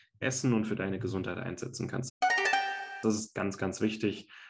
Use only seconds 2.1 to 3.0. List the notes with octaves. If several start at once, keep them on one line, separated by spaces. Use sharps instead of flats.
F#5
A#5
G4
A5
G5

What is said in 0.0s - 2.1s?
essen und für deine Gesundheit einsetzen kannst.